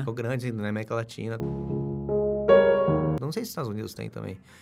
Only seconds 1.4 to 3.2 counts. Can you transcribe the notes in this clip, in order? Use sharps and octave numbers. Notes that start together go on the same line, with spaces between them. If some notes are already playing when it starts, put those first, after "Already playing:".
Already playing: C#2 F3
C#2
G#3
G3 A#4 C#5
D#2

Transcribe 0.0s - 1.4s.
ficou grande na América Latina.